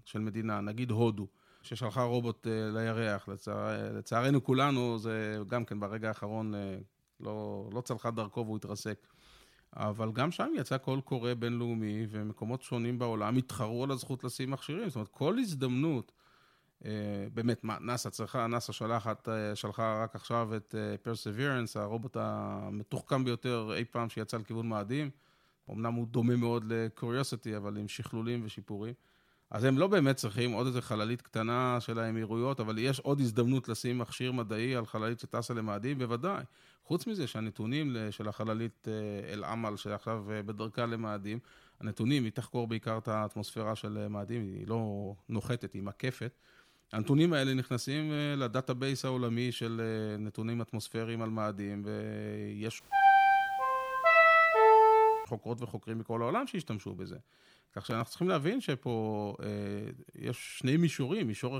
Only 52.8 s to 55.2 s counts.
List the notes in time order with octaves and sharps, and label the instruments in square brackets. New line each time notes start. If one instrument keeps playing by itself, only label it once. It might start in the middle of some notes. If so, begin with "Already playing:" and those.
[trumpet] G5
C5
E5
A4